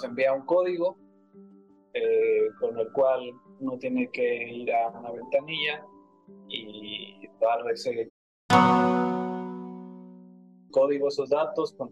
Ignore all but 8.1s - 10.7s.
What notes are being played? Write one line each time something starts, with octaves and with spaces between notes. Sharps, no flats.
F#3 B3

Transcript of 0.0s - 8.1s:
envía un código eh, con el cual uno tiene que ir a una ventanilla y dar ese